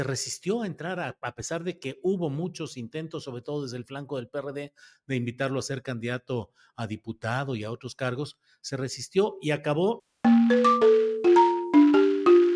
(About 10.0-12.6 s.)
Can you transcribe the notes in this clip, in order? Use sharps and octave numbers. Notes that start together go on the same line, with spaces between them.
A#3
B4
D6
A4
F4
A#5
D4
G4
F4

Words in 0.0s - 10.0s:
resistió a entrar, a, pesar de que hubo muchos intentos, sobre todo desde el flanco del PRD, de invitarlo a ser candidato a diputado y a otros cargos, se resistió y acabó